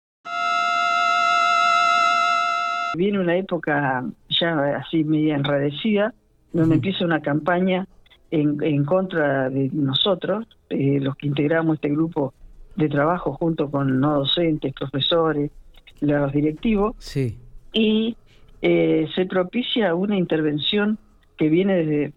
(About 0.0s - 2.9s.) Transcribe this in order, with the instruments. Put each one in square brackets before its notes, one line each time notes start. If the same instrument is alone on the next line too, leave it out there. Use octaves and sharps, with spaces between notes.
[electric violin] F5 E6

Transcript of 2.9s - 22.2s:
viene una época ya así media enradecida, donde empieza una campaña en, en contra de nosotros, eh, los que integramos este grupo de trabajo junto con no docentes, profesores, los directivos, sí. y eh, se propicia una intervención que viene desde...